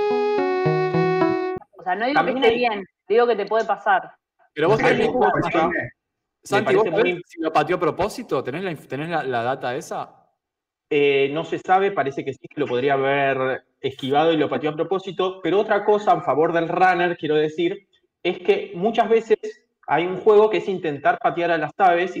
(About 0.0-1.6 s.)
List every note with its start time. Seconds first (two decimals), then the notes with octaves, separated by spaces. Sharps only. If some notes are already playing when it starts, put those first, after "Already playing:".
Already playing: G#4
0.11 B3
0.38 C#4 F#4
0.66 D#3
0.94 E3 F#4
1.21 E4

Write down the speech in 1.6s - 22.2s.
O sea, no digo También que esté bien, digo que te puede pasar. Pero vos ¿Sabés tenés, funciona? Santi, ¿vos muy- si lo pateó a propósito? ¿Tenés la, tenés la, la data esa? Eh, no se sabe, parece que sí que lo podría haber esquivado y lo pateó a propósito, pero otra cosa a favor del runner, quiero decir, es que muchas veces hay un juego que es intentar patear a las aves y